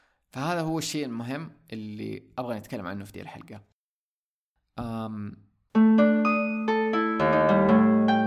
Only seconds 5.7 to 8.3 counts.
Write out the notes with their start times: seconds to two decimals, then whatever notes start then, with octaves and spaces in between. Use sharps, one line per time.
5.75 A3
5.98 D4
6.25 D#6
6.68 A4
6.93 E4
7.19 D#2
7.32 D#4
7.49 G3
7.68 A2
8.08 G5